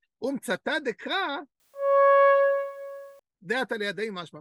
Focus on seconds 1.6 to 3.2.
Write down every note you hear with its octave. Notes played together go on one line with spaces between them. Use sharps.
C#5